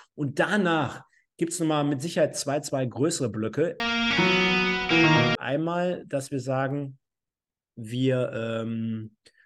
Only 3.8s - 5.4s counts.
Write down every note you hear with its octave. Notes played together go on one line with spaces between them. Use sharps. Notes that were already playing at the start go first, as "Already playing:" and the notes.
Already playing: A#3
C#4
F#3 B3
E3 A#3
D#3
B2